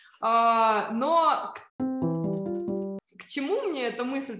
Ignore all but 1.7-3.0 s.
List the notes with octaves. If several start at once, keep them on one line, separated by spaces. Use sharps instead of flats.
C4
E3
G3
F4
G3